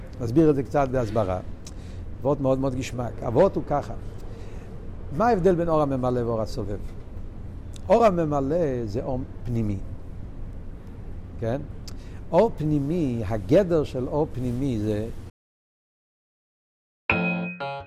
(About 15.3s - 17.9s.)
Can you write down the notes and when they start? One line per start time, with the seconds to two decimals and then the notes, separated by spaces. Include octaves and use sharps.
17.10 F2 A2 D#7
17.61 C#3